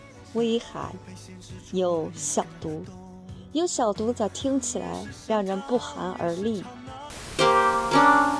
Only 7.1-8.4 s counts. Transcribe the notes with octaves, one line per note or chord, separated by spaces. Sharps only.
A#3 G4 C5
A#3 C#4 D4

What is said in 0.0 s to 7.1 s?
微寒，有小毒。有小毒则听起来让人不寒而栗。